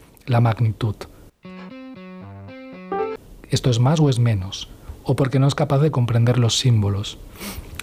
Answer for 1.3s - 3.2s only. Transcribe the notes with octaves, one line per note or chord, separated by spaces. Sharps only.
F#3
C4
F#3
G2
C4
F#3
G4
C4 A4